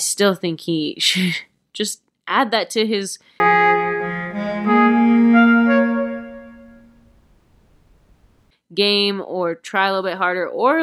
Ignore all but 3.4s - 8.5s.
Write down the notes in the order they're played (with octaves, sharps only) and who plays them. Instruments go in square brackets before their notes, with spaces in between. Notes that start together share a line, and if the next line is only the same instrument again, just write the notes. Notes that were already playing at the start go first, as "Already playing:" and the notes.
Already playing: [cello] F3 [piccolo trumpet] G#4
[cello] F3
G#3
[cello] A#3 [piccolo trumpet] G#4
[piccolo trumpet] F5
C#5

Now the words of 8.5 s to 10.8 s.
game or try a little bit harder or